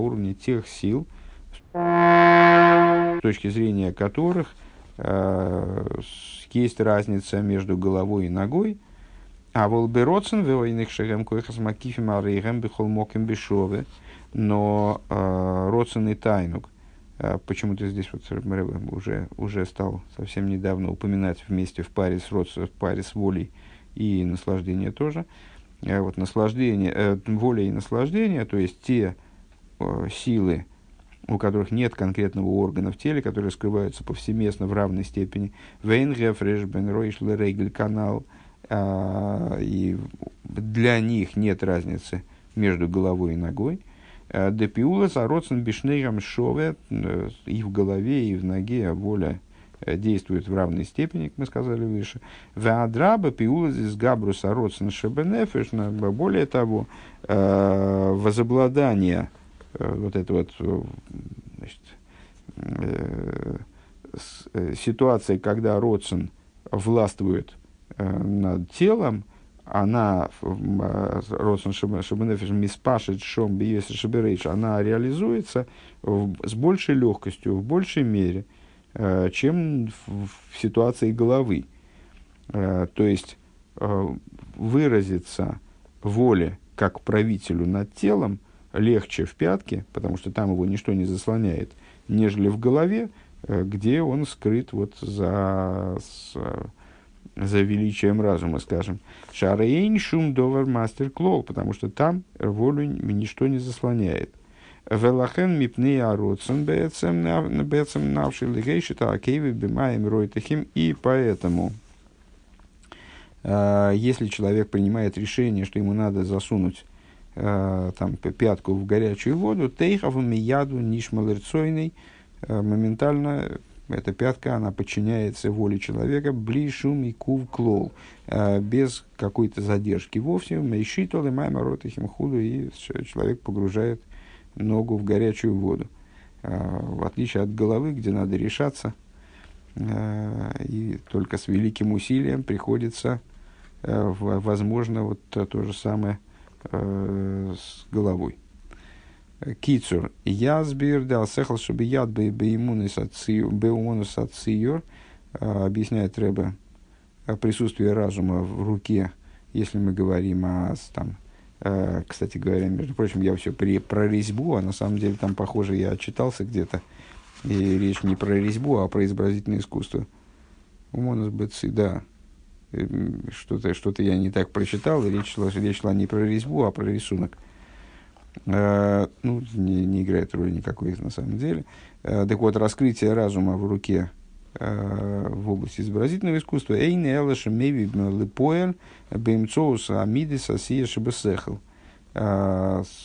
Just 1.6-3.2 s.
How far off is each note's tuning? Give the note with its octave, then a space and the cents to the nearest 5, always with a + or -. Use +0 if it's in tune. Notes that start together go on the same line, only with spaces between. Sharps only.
F3 -30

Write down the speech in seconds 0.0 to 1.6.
уровне тех сил, с